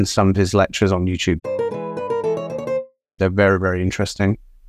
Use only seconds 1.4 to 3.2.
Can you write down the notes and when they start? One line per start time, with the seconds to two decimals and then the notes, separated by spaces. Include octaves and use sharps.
1.44 G2 C5
1.59 A#4
1.71 E3 G#3 B4
1.97 G2 B4
2.10 A#4
2.24 E3 G#3 A4
2.37 C#5
2.50 D#2 C5
2.58 C#5
2.67 C5